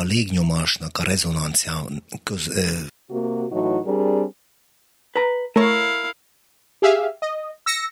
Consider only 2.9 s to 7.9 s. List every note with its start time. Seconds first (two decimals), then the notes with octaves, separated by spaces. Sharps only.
3.11 C3 A#3 F#4
3.51 A2 E3 F#3 D#4 F#4
3.85 G3 C4 D4 G#4 A#4
5.16 B4 A#5
5.56 A3 E4 A#4 C#5 F5
6.82 G4 G#4 E5 F5
7.22 D#5
7.66 E6 A#6 C#7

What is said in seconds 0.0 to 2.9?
légnyomásnak a rezonancia köz,